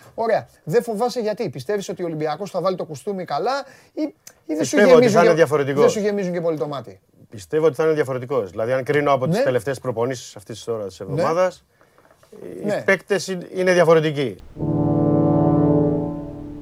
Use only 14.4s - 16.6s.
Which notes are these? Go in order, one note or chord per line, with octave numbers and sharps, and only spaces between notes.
E2 A2 D3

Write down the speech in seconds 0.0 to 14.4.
Ωραία. Δεν φοβάσαι γιατί. Πιστεύεις ότι ο Ολυμπιακός θα βάλει το κουστούμι καλά ή, ή δεν, σου Πιστεύω ότι γεμίζουν θα είναι και- διαφορετικός. δεν σου γεμίζουν και πολύ το μάτι; Πιστεύω ότι θα είναι διαφορετικός. Δηλαδή, αν κρίνω από Ναι. τι τελευταίες προπονήσεις αυτής της ώρας της εβδομάδας, οι Ναι. παίκτες είναι διαφορετικοί.